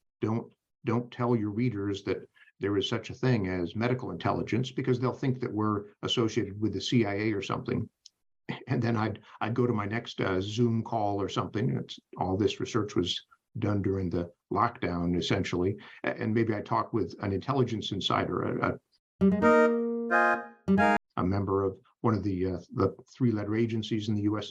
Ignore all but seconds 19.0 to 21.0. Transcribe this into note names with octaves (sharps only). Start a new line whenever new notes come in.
G3
G#3
A#3 D#4 A#4 D#5
F4 C5 D#5 G#5
G3
G#3 D#4 A#4 F5 G#5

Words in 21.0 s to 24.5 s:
a member of one of the uh, the three-letter agencies in the U.S.